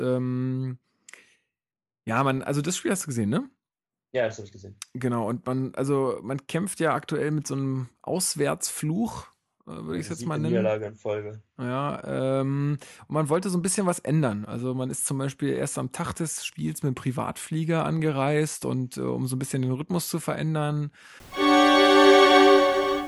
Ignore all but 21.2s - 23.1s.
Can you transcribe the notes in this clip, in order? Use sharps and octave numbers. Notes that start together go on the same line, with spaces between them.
D4 G4 C#5 F#5 C#6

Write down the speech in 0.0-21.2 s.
ähm, ja, man, also das Spiel hast du gesehen, ne? Ja, das habe ich gesehen. Genau, und man, also man kämpft ja aktuell mit so einem Auswärtsfluch würde ich es jetzt mal nennen. Niederlage in Folge. Ja, ähm, und man wollte so ein bisschen was ändern. Also man ist zum Beispiel erst am Tag des Spiels mit dem Privatflieger angereist und äh, um so ein bisschen den Rhythmus zu verändern,